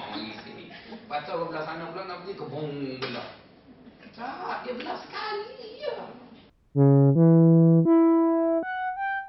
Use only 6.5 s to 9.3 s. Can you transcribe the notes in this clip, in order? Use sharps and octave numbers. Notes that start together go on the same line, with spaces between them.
C#3
E3
E4
F#5
G5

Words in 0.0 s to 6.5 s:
sini. Lepas tu orang belah sana pula nak pergi ke bong belah. Tak, dia belah sekali je.